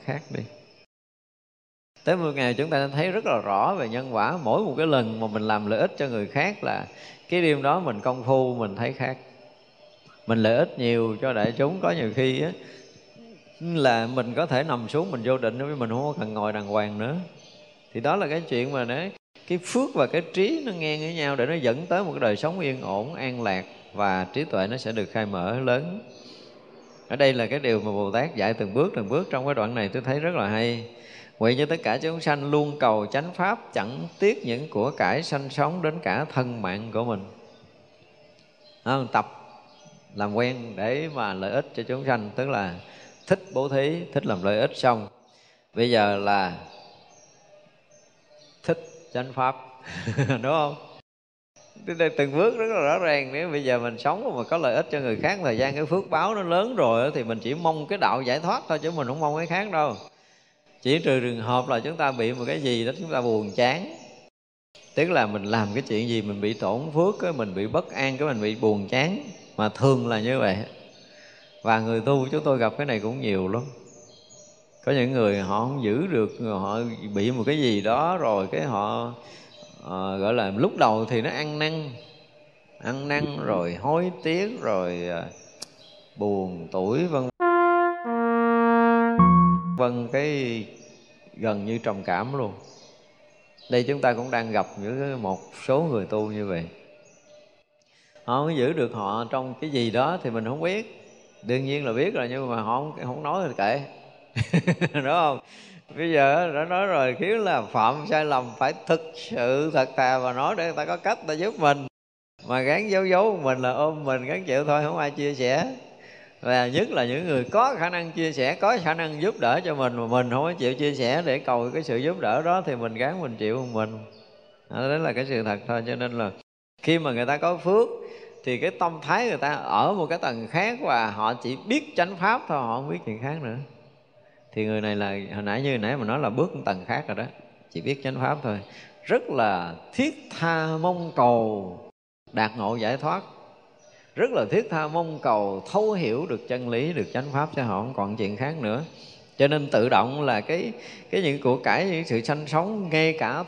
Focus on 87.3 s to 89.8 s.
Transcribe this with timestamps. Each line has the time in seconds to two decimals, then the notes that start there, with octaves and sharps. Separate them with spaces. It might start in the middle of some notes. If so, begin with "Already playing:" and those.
87.41 F4
88.06 A#3
89.18 D#2 F3 C#6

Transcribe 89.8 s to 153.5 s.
vân cái gần như trầm cảm luôn. Đây chúng ta cũng đang gặp những một số người tu như vậy. Họ không giữ được họ trong cái gì đó thì mình không biết đương nhiên là biết rồi nhưng mà họ không, không nói thì kệ. Đúng không? Bây giờ đã nói rồi khiến là phạm sai lầm phải thực sự thật thà và nói để người ta có cách ta giúp mình. Mà gán giấu giấu mình là ôm mình gắn chịu thôi không ai chia sẻ. Và nhất là những người có khả năng chia sẻ có khả năng giúp đỡ cho mình mà mình không có chịu chia sẻ để cầu cái sự giúp đỡ đó thì mình gán mình chịu mình. Đó là cái sự thật thôi cho nên là khi mà người ta có phước thì cái tâm thái người ta ở một cái tầng khác và họ chỉ biết chánh pháp thôi, họ không biết chuyện khác nữa. Thì người này là, hồi nãy như hồi nãy mà nói là bước một tầng khác rồi đó, chỉ biết chánh pháp thôi. Rất là thiết tha mong cầu đạt ngộ giải thoát. Rất là thiết tha mong cầu thấu hiểu được chân lý, được chánh pháp cho họ, không còn chuyện khác nữa. Cho nên tự động là cái cái những của cải, những sự sanh sống, ngay cả